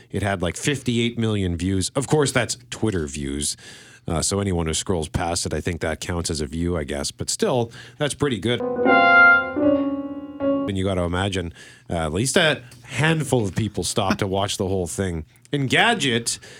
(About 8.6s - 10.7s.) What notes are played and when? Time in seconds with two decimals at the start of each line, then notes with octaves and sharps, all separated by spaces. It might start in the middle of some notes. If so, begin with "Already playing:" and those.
Already playing: B3 C4
8.76 B3
8.85 C4 F5
9.56 D4
9.62 C#4
10.40 C#4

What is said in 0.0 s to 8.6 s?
It had like 58 million views. Of course, that's Twitter views. Uh, so anyone who scrolls past it, I think that counts as a view, I guess. But still, that's pretty good.